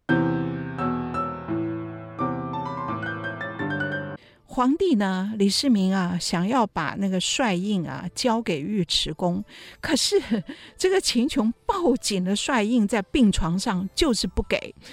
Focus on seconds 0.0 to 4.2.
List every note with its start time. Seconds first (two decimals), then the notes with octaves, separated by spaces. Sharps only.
0.09 E2 C3 E3 G6
0.78 E2 B2 E6
1.14 E6
1.48 A2 E3
2.18 E2 C3 E3 D6
2.53 A5
2.66 B5
2.77 C6
2.88 A2 E3 D6
3.02 F#6
3.06 G6
3.24 G6
3.41 A6
3.59 G2 D3 A6
3.70 G6
3.80 F#6
3.92 G6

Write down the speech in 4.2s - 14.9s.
皇帝呢，李世民啊，想要把那个帅印啊交给尉迟恭，可是这个秦琼抱紧了帅印在病床上，就是不给，